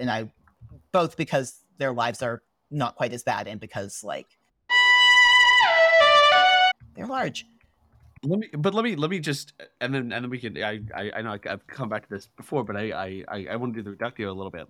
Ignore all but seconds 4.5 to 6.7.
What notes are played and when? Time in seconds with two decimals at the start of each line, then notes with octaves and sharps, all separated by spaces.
4.72 B5
5.68 E5
6.00 D5
6.32 F#5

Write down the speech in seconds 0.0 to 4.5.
And I, both because their lives are not quite as bad and because like